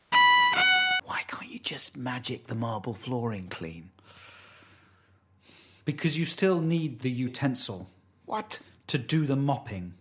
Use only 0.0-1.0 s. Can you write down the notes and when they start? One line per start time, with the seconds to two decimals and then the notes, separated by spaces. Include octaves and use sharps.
0.13 B5
0.55 F#5